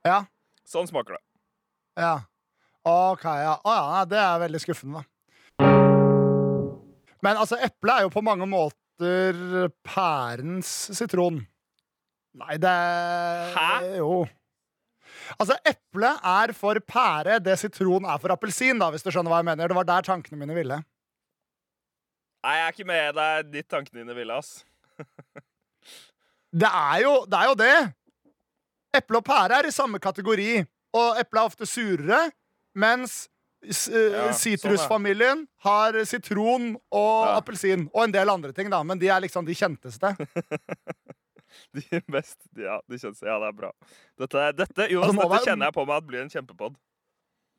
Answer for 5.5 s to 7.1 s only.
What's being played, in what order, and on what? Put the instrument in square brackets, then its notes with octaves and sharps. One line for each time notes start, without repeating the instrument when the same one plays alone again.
[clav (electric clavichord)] C#3 G3 A#4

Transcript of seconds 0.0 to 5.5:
Ja. Sånn smaker det. ja. Ok, ja. Å ja, nei, det er veldig skuffende, da.